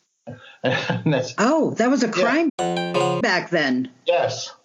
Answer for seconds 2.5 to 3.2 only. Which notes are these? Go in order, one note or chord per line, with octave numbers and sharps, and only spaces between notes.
F2 F#5
G5
C#3 F3
F#5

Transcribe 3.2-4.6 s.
back then. Yes.